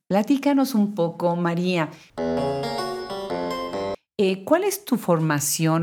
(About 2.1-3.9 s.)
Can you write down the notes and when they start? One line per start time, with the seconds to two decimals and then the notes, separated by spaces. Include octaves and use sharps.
2.18 E2
2.37 C#3
2.63 A#3
2.78 F#4
3.10 G3
3.30 F2
3.51 C5
3.73 G2